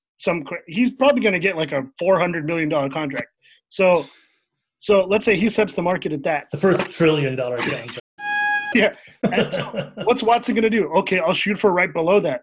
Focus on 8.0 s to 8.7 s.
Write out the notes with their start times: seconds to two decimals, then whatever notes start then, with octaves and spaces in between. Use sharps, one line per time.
8.21 G#5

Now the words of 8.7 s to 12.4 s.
yeah. So what's Watson going to do? Okay, I'll shoot for right below that.